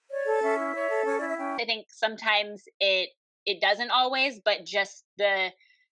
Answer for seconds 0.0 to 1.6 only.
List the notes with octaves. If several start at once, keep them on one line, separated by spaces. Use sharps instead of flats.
C#5 D5
A4
C#4 E5
E4
C#5
A4
C#4 C#5
E4 D5
E5
C#4 G5